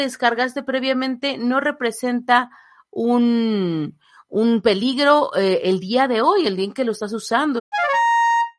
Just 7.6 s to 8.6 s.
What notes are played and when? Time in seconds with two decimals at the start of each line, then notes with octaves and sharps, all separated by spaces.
7.73 G#5
7.78 F5
7.83 D5
7.88 C#5
7.93 A#5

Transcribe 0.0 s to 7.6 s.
descargaste previamente no representa un, un peligro eh, el día de hoy, el día en que lo estás usando.